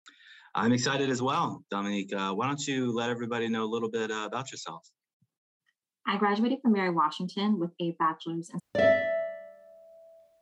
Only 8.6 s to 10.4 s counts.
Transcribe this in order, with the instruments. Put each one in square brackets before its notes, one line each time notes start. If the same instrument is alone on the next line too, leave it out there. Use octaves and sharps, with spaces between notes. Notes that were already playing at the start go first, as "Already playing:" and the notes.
[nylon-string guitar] D5 E5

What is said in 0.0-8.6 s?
I'm excited as well, Dominique. Uh, why don't you let everybody know a little bit uh, about yourself? I graduated from Mary Washington with a bachelor's in